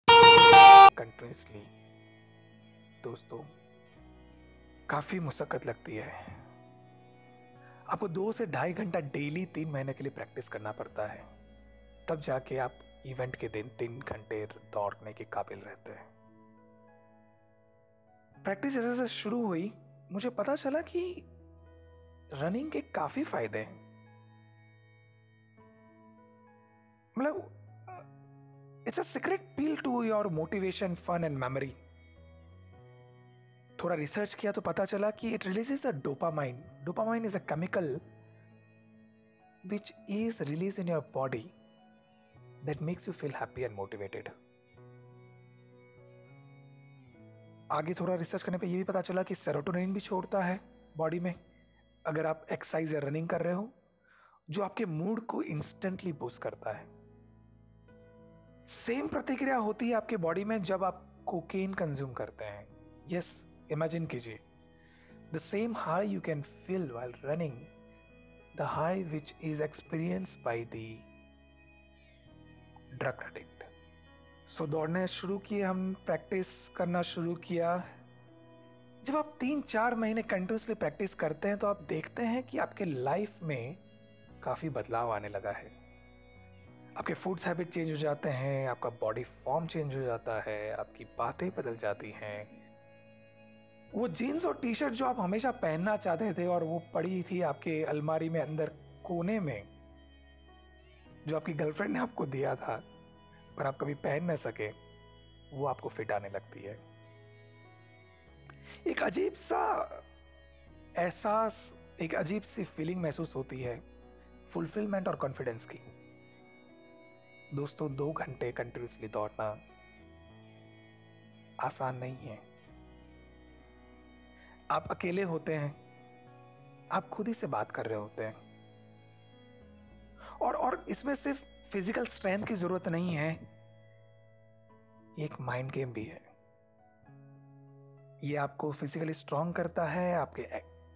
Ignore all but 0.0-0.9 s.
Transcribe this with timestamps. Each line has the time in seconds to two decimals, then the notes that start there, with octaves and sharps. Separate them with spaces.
0.09 A#4
0.23 A#4
0.38 A#4
0.53 G4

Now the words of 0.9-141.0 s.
कंटिन्यूसली दोस्तों, काफ़ी मुशक्कत लगती है। आपको दो से ढाई घंटा डेली तीन महीने के लिए प्रैक्टिस करना पड़ता है। तब जाके आप इवेंट के दिन तीन घंटे दौड़ने के काबिल रहते हैं। प्रैक्टिस जैसे शुरू हुई, मुझे पता चला कि रनिंग के काफ़ी फ़ायदे हैं। मतलब it's a secret pill to your motivation fun and memory थोड़ा रिसर्च किया तो पता चला कि it releases a dopamine dopamine is a chemical which is released in your body that makes you feel happy and motivated. आगे थोड़ा research करने पे ये भी पता चला कि सेरोटोनिन भी छोड़ता है बॉडी में। अगर आप एक्सरसाइज या रनिंग कर रहे हो, जो आपके मूड को इंस्टेंटली बूस्ट करता है। सेम प्रतिक्रिया होती है आपके बॉडी में जब आप कोकेन कंज्यूम करते हैं। यस इमेजिन कीजिए। The same high you can feel while running the high which is experience by the drug addict so दौड़ने शुरू किए, हम प्रैक्टिस करना शुरू किया। जब आप तीन चार महीने कंटिन्यूसली प्रैक्टिस करते हैं तो आप देखते हैं कि आपके लाइफ में काफ़ी बदलाव आने लगा है। आपके फूड्स हैबिट चेंज हो जाते हैं, आपका बॉडी फॉर्म चेंज हो जाता है, आपकी बातें बदल जाती हैं। वो जीन्स और टी शर्ट जो आप हमेशा पहनना चाहते थे और वो पड़ी थी आपके अलमारी में अंदर कोने में, जो आपकी गर्लफ्रेंड ने आपको दिया था, पर आप कभी पहन न सके, वो आपको फिट आने लगती है। एक अजीब सा एहसास, एक अजीब सी फीलिंग महसूस होती है फुलफिलमेंट और कॉन्फिडेंस की। दोस्तों, दो घंटे कंटिन्यूसली दौड़ना आसान नहीं है। आप अकेले होते हैं, आप खुद ही से बात कर रहे होते हैं। और और इसमें सिर्फ़ फ़िज़िकल स्ट्रेंथ की ज़रूरत नहीं है एक माइंड गेम भी है। ये आपको फिजिकली स्ट्रांग करता है, आपके